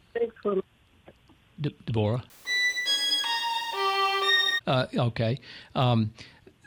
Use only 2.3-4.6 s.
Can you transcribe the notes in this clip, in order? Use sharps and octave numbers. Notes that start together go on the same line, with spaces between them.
B6
G#6
A#5
G4
A#6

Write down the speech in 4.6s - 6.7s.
Uh, okay, um,